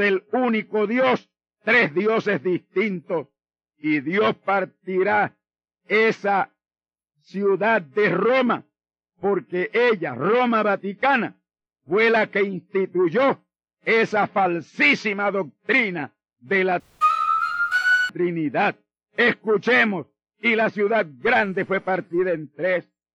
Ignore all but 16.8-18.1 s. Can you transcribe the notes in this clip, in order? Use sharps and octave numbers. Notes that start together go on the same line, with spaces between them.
D#6
E6
F6
F#6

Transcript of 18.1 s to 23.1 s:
Trinidad. Escuchemos, y la ciudad grande fue partida en tres,